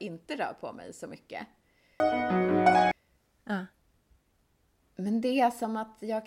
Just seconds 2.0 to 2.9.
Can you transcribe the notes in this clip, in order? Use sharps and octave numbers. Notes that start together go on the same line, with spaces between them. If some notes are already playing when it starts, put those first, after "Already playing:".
Already playing: G#2 D#5 F#5
B3
F#3
G#2
F#5
G#5